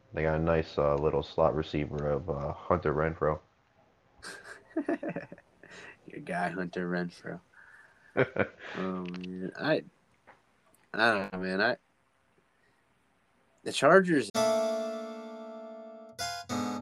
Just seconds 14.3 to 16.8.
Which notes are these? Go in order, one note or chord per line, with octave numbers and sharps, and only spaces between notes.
A3 A#3 D4 A4 E5 B5
B4 F5 G#5 C6
G#2 D3 B3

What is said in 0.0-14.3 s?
they got a nice uh, little slot receiver of uh, Hunter Renfrow. Your guy Hunter Renfrow. Oh man, I, I don't know, man. I, the Chargers